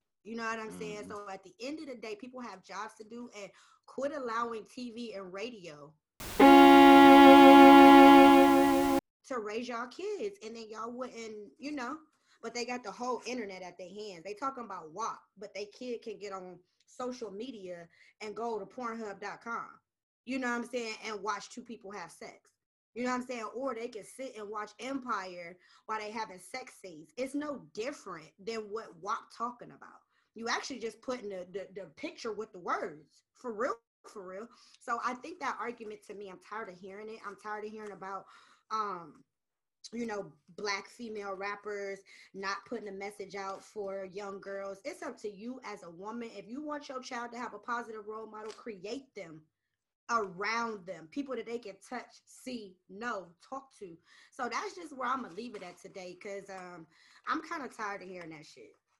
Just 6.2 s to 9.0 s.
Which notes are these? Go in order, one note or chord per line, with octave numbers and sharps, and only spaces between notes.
C#4 F4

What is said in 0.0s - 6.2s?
You know what I'm mm-hmm. saying? So at the end of the day, people have jobs to do and quit allowing TV and radio